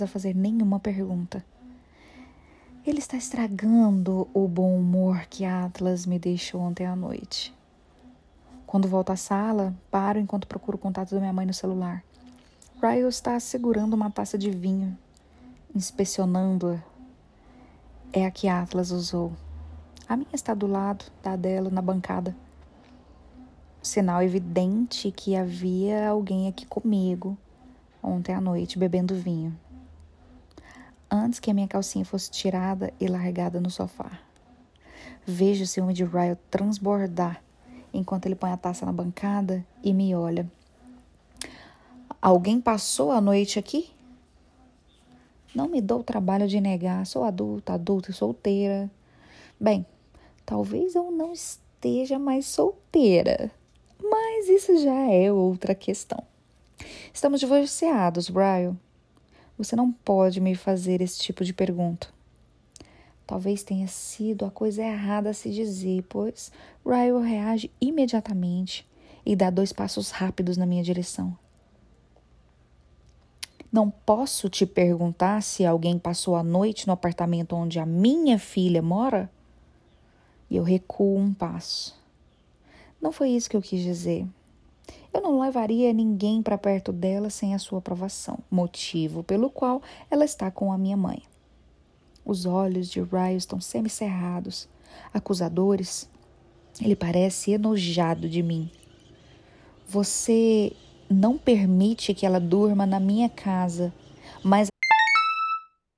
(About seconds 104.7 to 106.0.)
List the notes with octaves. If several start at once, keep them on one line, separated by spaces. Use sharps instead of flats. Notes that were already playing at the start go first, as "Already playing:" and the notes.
C7
A5
A#6
C#7
E6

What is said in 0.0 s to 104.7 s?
a fazer nenhuma pergunta. Ele está estragando o bom humor que Atlas me deixou ontem à noite. Quando volto à sala, paro enquanto procuro o contato da minha mãe no celular. Ryle está segurando uma taça de vinho, inspecionando-a. É a que Atlas usou. A minha está do lado da dela, na bancada. Sinal evidente que havia alguém aqui comigo ontem à noite bebendo vinho. Antes que a minha calcinha fosse tirada e largada no sofá. Vejo o ciúme de Ryle transbordar enquanto ele põe a taça na bancada e me olha. Alguém passou a noite aqui? Não me dou o trabalho de negar. Sou adulta, adulta e solteira. Bem, talvez eu não esteja mais solteira, mas isso já é outra questão. Estamos divorciados, Brian. Você não pode me fazer esse tipo de pergunta. Talvez tenha sido a coisa errada a se dizer, pois Ryle reage imediatamente e dá dois passos rápidos na minha direção. Não posso te perguntar se alguém passou a noite no apartamento onde a minha filha mora? E eu recuo um passo. Não foi isso que eu quis dizer. Eu não levaria ninguém para perto dela sem a sua aprovação, motivo pelo qual ela está com a minha mãe. Os olhos de Ryle estão semicerrados, acusadores. Ele parece enojado de mim. Você não permite que ela durma na minha casa, mas